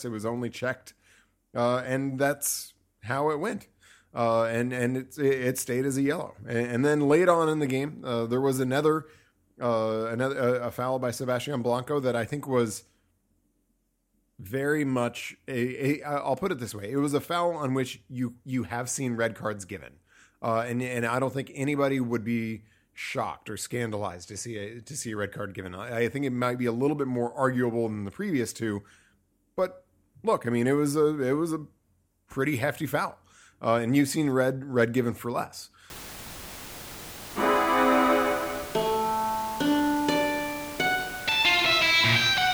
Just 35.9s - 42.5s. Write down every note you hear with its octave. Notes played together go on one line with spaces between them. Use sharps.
C4 E4 G#4 D5 F#5
A3
D4
D5
F#5
A5
F4
E5
E4
A#2
G5
F#5